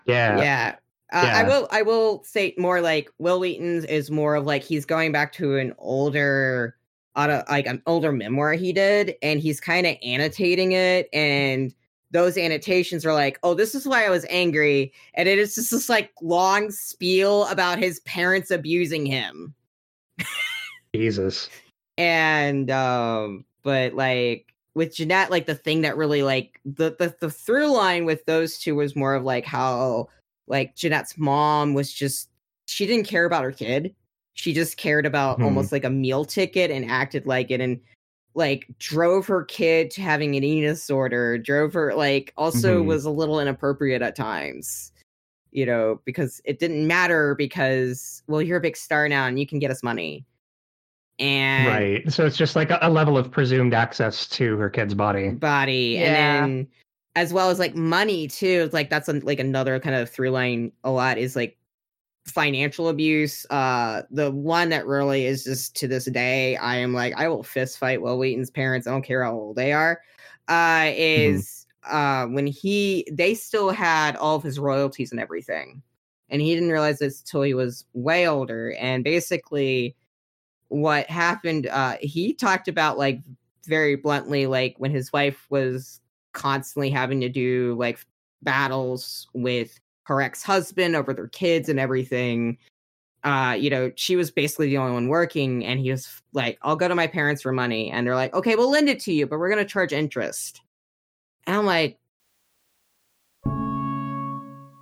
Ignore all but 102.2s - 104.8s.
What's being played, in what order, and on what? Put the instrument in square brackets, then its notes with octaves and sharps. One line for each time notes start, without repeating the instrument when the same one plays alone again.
[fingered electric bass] C#3 A3 C#4 [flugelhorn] C#5